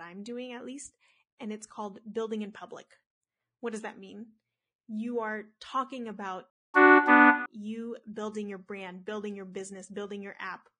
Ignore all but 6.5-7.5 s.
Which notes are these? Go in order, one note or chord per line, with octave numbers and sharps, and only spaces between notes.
D4 F#4
B3 D4